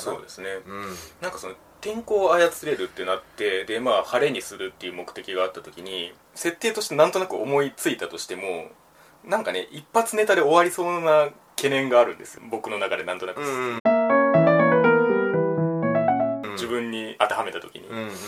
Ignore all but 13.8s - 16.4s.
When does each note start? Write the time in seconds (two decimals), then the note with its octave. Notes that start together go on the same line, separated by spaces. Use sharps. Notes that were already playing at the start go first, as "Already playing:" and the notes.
13.85 A#3 E5
14.10 C#4 C#5
14.34 E3 E5
14.47 D5
14.59 A#3 C#5
14.72 B4
14.84 B3 A#4
15.09 G3
15.33 E3 B4
15.57 E3
15.82 A#2 C#5
15.95 E5
16.08 C#4 F#5
16.20 E5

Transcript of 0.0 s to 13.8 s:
そうですね。うん。なんかその天候を操れるってなってでまあ晴れにするっていう目的があった時に設定としてなんとなく思いついたとしてもなんかね一発ネタで終わりそうな懸念があるんですよ。僕の中でなんとなく、うんうん。